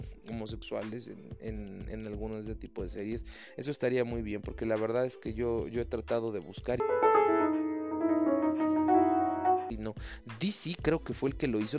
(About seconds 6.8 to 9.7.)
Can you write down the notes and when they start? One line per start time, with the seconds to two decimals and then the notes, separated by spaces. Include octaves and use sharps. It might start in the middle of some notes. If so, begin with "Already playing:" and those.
Already playing: G#4 A4
6.89 B4
7.03 A4
7.15 G#4
7.28 E4
7.40 D#4
7.91 D#4
8.00 E4
8.09 D#4
8.26 C#4
8.42 D#4
8.60 D#4
8.76 D#4
8.88 F#4
8.94 E4
9.45 F#4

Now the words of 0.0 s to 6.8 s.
homosexuales en, algunos de este tipo de series. Eso estaría muy bien, porque la verdad es que yo, yo he tratado de buscar